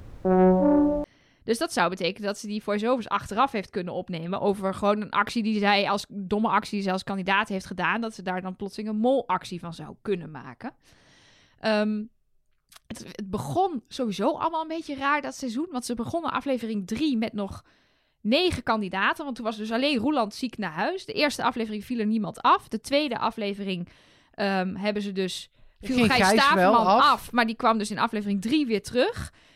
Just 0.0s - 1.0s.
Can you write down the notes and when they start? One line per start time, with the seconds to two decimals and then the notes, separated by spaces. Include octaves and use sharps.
0.25 F#3
0.61 D4